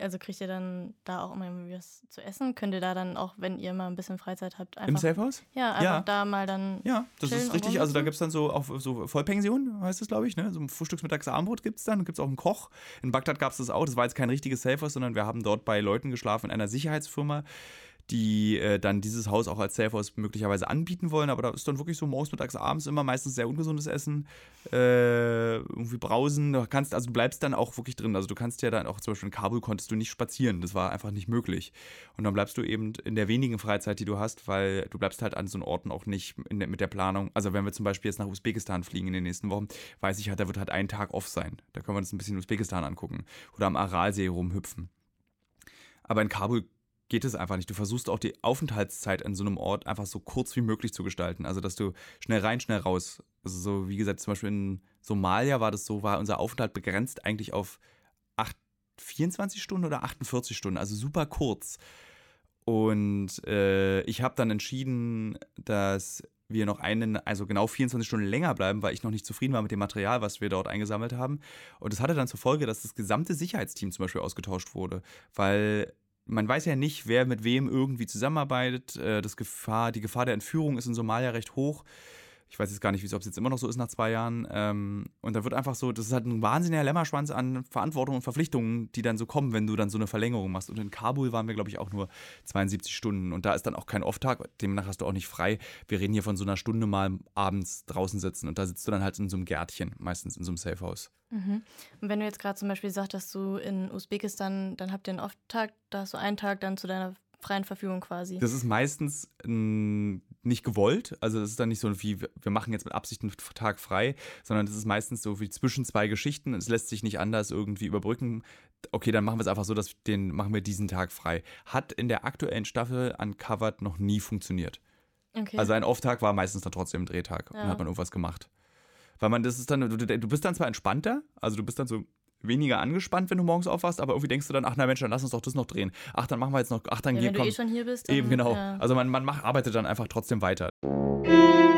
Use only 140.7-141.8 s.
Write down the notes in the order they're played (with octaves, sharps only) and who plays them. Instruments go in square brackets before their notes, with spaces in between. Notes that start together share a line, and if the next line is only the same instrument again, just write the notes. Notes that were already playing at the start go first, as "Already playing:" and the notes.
[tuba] C#2
[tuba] F3 [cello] E4